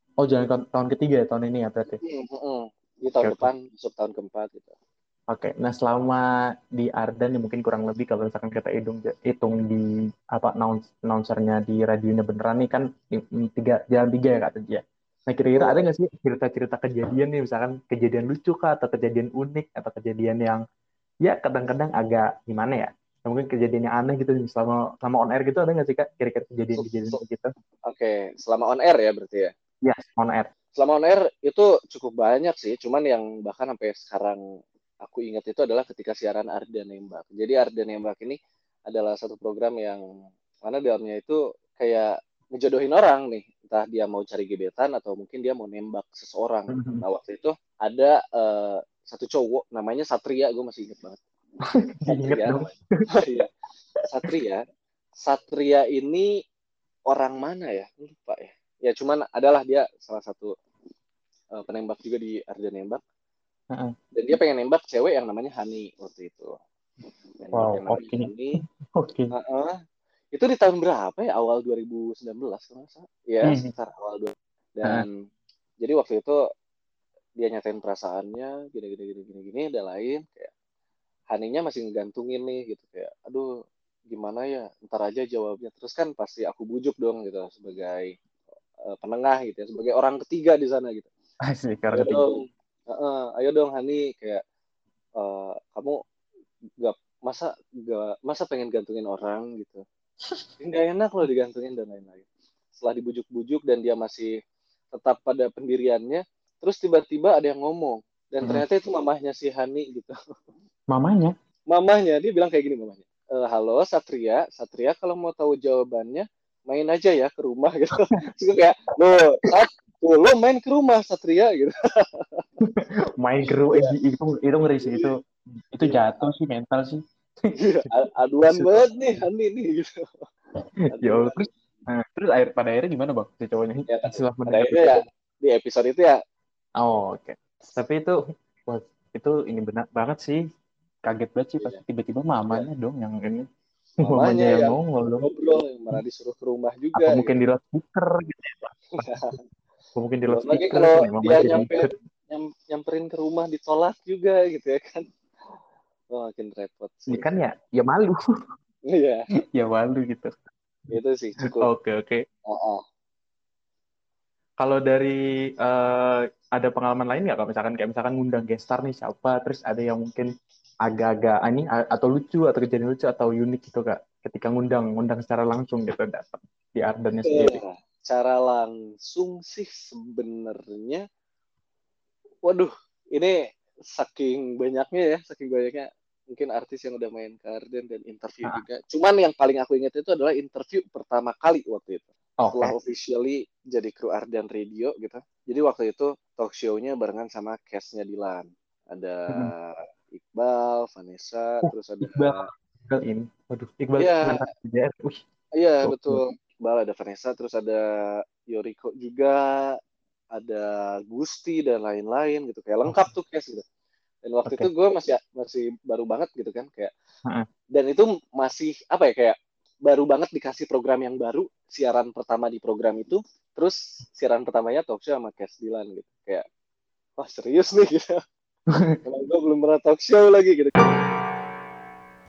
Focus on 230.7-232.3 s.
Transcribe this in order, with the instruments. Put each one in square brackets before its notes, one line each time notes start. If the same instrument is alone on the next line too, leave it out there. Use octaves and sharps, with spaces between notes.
[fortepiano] B1 C3 A#4 D6